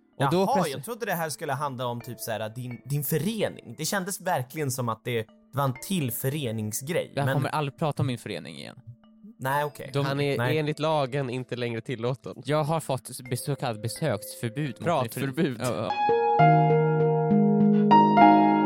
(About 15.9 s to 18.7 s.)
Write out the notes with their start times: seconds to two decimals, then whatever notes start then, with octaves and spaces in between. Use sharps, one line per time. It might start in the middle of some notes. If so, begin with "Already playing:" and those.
Already playing: G#5
16.09 A#4
16.39 D#3 F5
16.70 A#4
17.00 A#4
17.31 G#3
17.60 G#3
17.91 D#4 A#5
18.17 F5
18.21 D#4 G#5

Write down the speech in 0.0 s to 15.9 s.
Och då Jaha, presen- jag trodde det här skulle handla om typ såhär din, din förening. Det kändes verkligen som att det var en till föreningsgrej. Jag men kommer aldrig prata om min förening igen. nej okej. De- Han är Nej. enligt lagen inte längre tillåten. Jag har fått så kallat besöksförbud. min Pratförbud. förening- Ja,